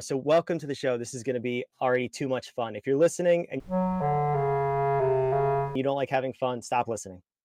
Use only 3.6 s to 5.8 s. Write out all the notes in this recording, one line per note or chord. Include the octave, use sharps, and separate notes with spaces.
F#3
D3
C#3
C3
C#3